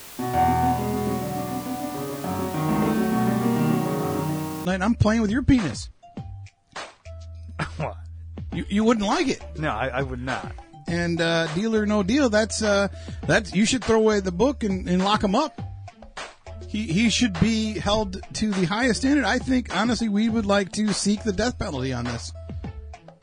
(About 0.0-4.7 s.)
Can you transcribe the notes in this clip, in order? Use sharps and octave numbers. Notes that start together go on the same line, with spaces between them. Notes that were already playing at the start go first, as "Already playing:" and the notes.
B2
E2
B2
B3
G#3
B2
F#3
D3
D4
B3
B3
D4
C#3
C#3
F#2
F#3
D#3
C#2
A3
F#3
B2
G3
A#3
D#3
F#3
C#3
F#2
D#3
D#3